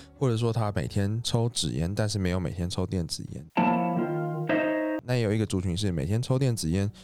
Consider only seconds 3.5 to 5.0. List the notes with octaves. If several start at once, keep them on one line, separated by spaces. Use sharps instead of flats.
F3 A#3 E4 C#5 A5
D#3 F4
D#4 C5 C#5 D#5 E5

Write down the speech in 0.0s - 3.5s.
或者说他每天抽纸烟，但是没有每天抽电子烟。